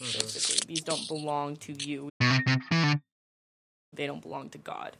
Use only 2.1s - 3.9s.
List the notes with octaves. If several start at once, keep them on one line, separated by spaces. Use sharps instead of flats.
B2
C3
C3
E3
D3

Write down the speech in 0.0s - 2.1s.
Basically, these don't belong to you.